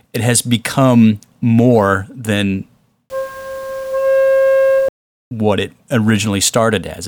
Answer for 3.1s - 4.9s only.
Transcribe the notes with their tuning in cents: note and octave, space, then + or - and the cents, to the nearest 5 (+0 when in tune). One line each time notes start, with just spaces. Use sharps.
C5 +35
C5 +45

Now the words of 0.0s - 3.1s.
it has become more than